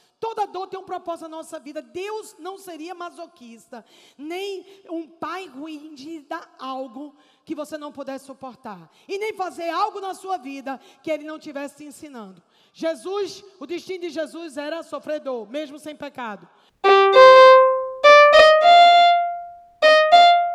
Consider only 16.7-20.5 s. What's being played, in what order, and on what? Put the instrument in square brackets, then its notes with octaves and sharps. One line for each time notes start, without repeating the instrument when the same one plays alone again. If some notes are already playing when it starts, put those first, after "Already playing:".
[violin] G4
C5
D5
D#5
F5
D#5
F5